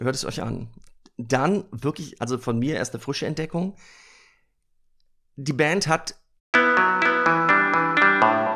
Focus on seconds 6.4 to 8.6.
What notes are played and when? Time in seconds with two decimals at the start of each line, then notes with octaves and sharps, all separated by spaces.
6.54 B3 E4
6.77 F#3
7.02 B3 E4
7.26 E3
7.49 G3 D4
7.74 E3
7.97 G3 D4
8.22 A2